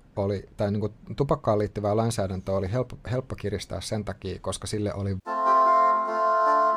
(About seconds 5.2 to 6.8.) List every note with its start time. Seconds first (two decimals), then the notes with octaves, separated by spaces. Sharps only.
5.26 A3 C4 F4 A4 A5
5.46 G4 G5
5.66 F4 F5
6.06 A3 F4
6.46 D4 D5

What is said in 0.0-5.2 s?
oli, tai niin tupakkaan liittyvää lainsäädäntöä oli helppo, helppo kiristää sen takia, koska sille oli